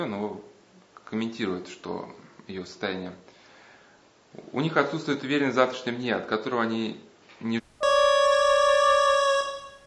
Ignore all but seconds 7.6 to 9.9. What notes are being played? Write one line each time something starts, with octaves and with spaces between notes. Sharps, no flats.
C#5 D5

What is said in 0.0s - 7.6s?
но комментирует, что ее состояние. У них отсутствует уверенность в завтрашнем дне, от которого они не